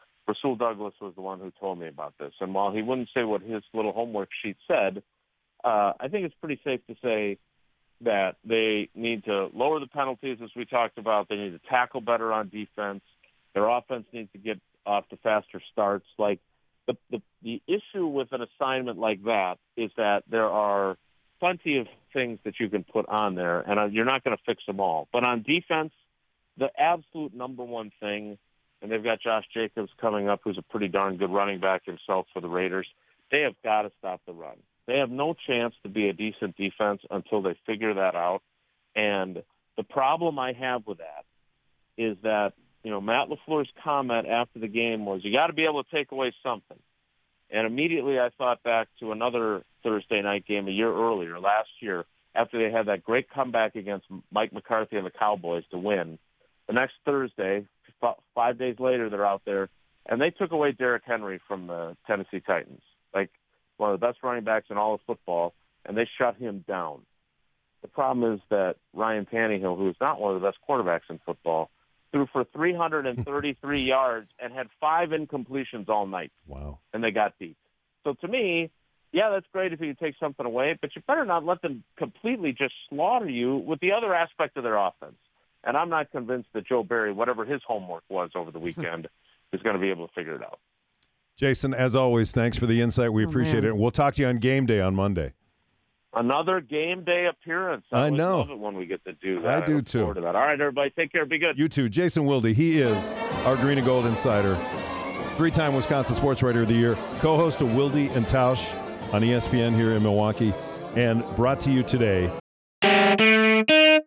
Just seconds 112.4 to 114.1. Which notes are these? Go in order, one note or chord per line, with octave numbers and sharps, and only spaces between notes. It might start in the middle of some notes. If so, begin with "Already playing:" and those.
G#3 G4
A3
D#4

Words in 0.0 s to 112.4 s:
Rasul Douglas was the one who told me about this, and while he wouldn't say what his little homework sheet said, uh, I think it's pretty safe to say that they need to lower the penalties, as we talked about. They need to tackle better on defense. Their offense needs to get off to faster starts. Like the the the issue with an assignment like that is that there are plenty of things that you can put on there, and uh, you're not going to fix them all. But on defense, the absolute number one thing, and they've got Josh Jacobs coming up, who's a pretty darn good running back himself for the Raiders. They have got to stop the run. They have no chance to be a decent defense until they figure that out. And the problem I have with that is that, you know, Matt LaFleur's comment after the game was, you got to be able to take away something. And immediately I thought back to another Thursday night game a year earlier, last year, after they had that great comeback against Mike McCarthy and the Cowboys to win. The next Thursday, five days later, they're out there, and they took away Derrick Henry from the Tennessee Titans, like one of the best running backs in all of football, and they shut him down. The problem is that Ryan Tannehill, who is not one of the best quarterbacks in football, threw for 333 yards and had five incompletions all night Wow. and they got beat. So to me, yeah, that's great if you can take something away, but you better not let them completely just slaughter you with the other aspect of their offense. And I'm not convinced that Joe Barry, whatever his homework was over the weekend, is going to be able to figure it out. Jason, as always, thanks for the insight. We oh, appreciate man. it. We'll talk to you on game day on Monday. Another game day appearance. I always know. love it when we get to do that. I do too. to that. All right, everybody, take care. Be good. You too. Jason Wilde, he is our Green and Gold Insider, three time Wisconsin Sports Writer of the Year, co host of Wilde and Tausch on ESPN here in Milwaukee. and brought to you today